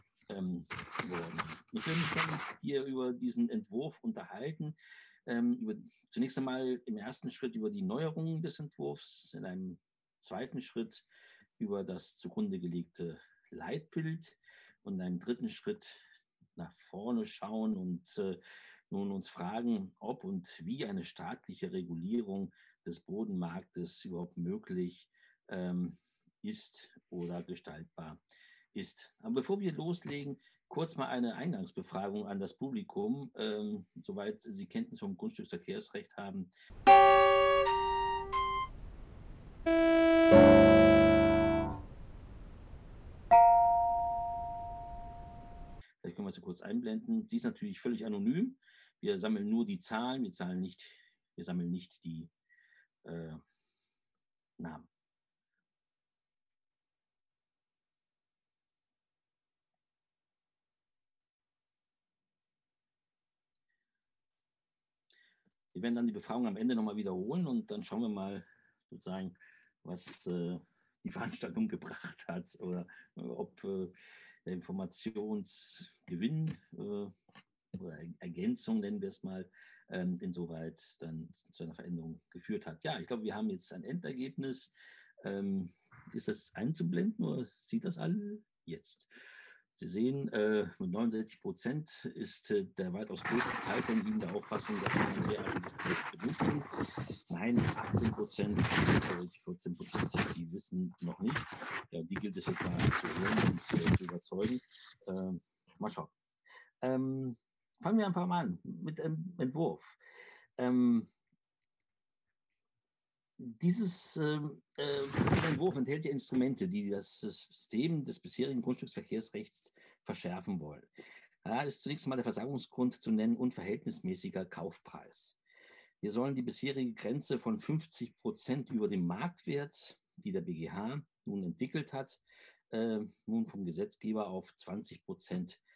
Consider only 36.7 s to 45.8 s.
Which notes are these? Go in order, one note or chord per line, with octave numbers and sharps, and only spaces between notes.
G4 C#5
A#5
C6
E4
D2 G2 C#5
F5 A#5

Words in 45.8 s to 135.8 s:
Vielleicht können wir sie kurz einblenden. Sie ist natürlich völlig anonym. Wir sammeln nur die Zahlen, wir, zahlen nicht, wir sammeln nicht die äh, Namen. Wir werden dann die Befragung am Ende nochmal wiederholen und dann schauen wir mal sozusagen, was äh, die Veranstaltung gebracht hat oder äh, ob der Informationsgewinn äh, oder Ergänzung, nennen wir es mal, ähm, insoweit dann zu einer Veränderung geführt hat. Ja, ich glaube, wir haben jetzt ein Endergebnis. Ähm, ist das einzublenden oder sieht das alle jetzt? Sie sehen, äh, mit 69 Prozent ist äh, der weitaus größte Teil von Ihnen der Auffassung, dass wir ein sehr altes Gesetz benötigen. Nein, 18 Prozent, also die 14 Prozent, die wissen noch nicht. Ja, die gilt es jetzt mal zu hören und zu, zu überzeugen. Ähm, mal schauen. Ähm, fangen wir ein paar Mal an mit dem Entwurf. Ähm, dieses äh, äh, Entwurf enthält ja Instrumente, die das System des bisherigen Grundstücksverkehrsrechts verschärfen wollen. Da ist zunächst einmal der Versagungsgrund zu nennen unverhältnismäßiger Kaufpreis. Wir sollen die bisherige Grenze von 50 Prozent über dem Marktwert, die der BGH nun entwickelt hat, äh, nun vom Gesetzgeber auf 20 Prozent